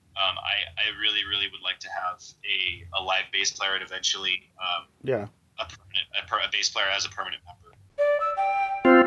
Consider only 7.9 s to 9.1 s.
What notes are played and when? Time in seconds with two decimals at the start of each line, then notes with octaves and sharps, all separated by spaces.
7.99 D5
8.20 E6
8.37 G5
8.85 C4 F4 C5